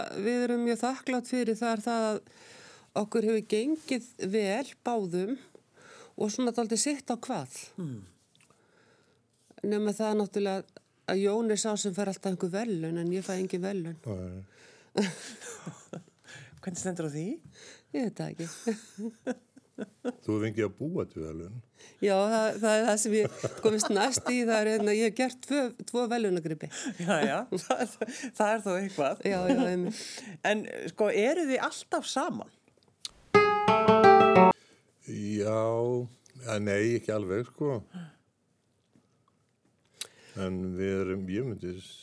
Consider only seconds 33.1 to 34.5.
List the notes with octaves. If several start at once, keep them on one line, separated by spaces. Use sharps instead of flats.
G#4
A3
A3
G4
E5
F#3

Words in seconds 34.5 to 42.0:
Já, ja, nei, ekki alveg, sko. En við erum, ég myndi,